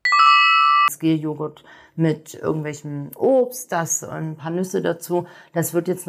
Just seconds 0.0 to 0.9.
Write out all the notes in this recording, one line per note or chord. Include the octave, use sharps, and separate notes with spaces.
B6
D6
E6
D6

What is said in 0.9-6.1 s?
Skill-Joghurt mit irgendwelchem Obst, das und ein paar Nüsse dazu, das wird jetzt